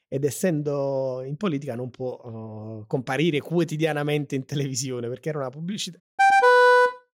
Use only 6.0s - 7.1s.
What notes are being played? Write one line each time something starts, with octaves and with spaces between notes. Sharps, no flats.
G5
G5
B4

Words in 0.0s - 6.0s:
ed essendo in politica non può uh, comparire quotidianamente in televisione perché era una, pubblicità,